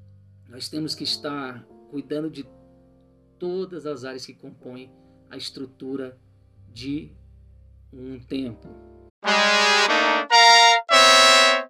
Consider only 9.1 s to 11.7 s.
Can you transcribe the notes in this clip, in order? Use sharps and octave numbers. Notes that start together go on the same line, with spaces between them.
G3 G#3
A3 A#3 D4 D#4
A#4 F5 A#5
B3 C4 C#5 E5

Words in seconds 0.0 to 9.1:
nós temos que estar cuidando de todas as áreas que compõem a estrutura de um templo.